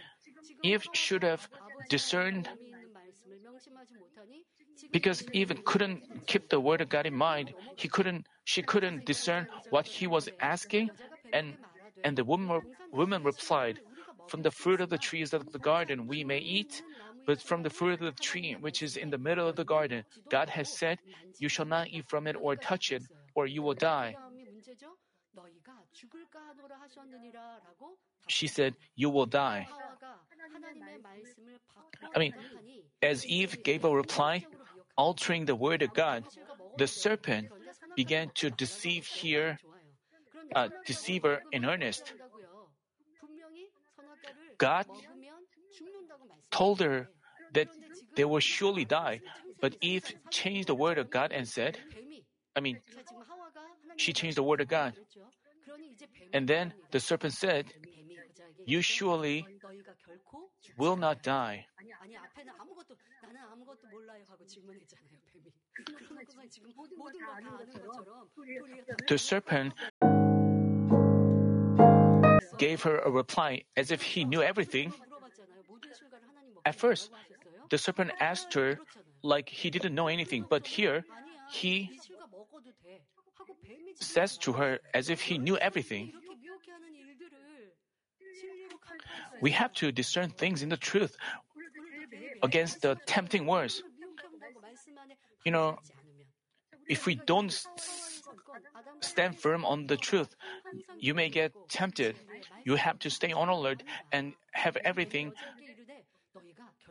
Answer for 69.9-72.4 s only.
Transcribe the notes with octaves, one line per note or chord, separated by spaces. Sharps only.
G#2 D#3 A#3 C#4 F#5
G#2 D#3 A#3 C#4
G#2 D#3 A#3 C#4 F5
D#5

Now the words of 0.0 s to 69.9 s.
Eve should have discerned because Eve couldn't keep the word of God in mind. He couldn't, she couldn't discern what he was asking, and and the woman woman replied, "From the fruit of the trees of the garden we may eat, But from the fruit of the tree which is in the middle of the garden, God has said, You shall not eat from it or touch it, or you will die. She said, You will die. I mean, as Eve gave a reply, altering the word of God, the serpent began to deceive here, uh, deceive her in earnest. God told her that they will surely die, but Eve changed the word of God and said, I mean, she changed the word of God. And then the serpent said, You surely will not die. The serpent